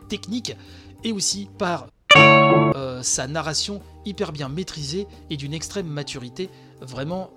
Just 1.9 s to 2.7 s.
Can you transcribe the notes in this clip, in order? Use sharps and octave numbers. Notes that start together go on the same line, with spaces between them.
D5
D3 A3 E4 C#5
D3 A3 E4